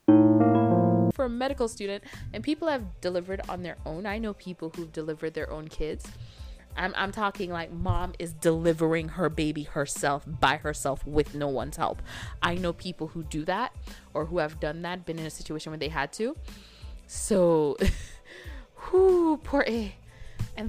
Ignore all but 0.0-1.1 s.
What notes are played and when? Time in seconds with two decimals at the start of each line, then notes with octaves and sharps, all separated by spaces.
0.08 A2 D#4
0.40 A#3
0.55 E4
0.71 F3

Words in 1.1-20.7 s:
for a medical student, and people have delivered on their own. I know people who've delivered their own kids I'm, I'm talking like mom is delivering her baby herself by herself with no one's help. I know people who do that or who have done that, been in a situation where they had to. So, whoo, poor Ae. And